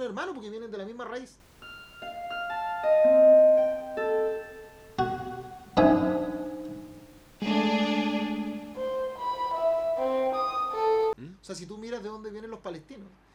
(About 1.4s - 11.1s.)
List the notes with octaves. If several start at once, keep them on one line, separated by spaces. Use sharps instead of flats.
F6
F5
F6
A5
D#5
C4
G5
A4
F#4
F#2 D4 D#4 C5 E5 D#6
G#3 A3 D4 G#4
C5
B5
E5
C4
D#6
A4